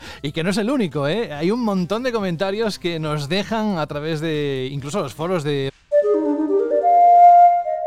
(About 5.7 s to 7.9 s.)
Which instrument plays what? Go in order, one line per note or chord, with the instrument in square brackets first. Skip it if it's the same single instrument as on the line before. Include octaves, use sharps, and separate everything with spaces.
[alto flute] D5
G#4
D#4
D4
D#4
G4
A#4
D5
F5
D#5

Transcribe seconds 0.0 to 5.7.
y que no es el único, ¿eh? Hay un montón de comentarios que nos dejan a través de incluso los foros de